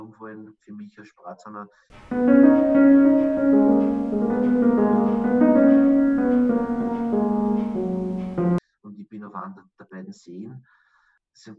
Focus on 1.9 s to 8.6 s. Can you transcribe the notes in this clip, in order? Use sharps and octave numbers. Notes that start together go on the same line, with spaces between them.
B3
C#4
D#4
C#4
D#4
C#4
G#3
A#3
G#3
A#3
B3
B3
A#3
G#3
A#3
B3
D#4
C#4
B3
A#3
A#3
G#3
F#3
F3